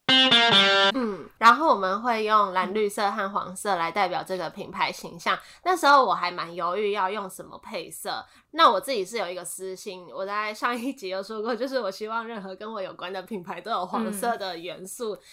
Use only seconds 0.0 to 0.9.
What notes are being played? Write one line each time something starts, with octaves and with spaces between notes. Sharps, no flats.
C4
A#3
G3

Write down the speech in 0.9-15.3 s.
嗯，然后我们会用蓝绿色和黄色来代表这个品牌形象。那时候我还蛮犹豫要用什么配色。那我自己是有一个私心，我在上一集有说过，就是我希望任何跟我有关的品牌都有黄色的元素。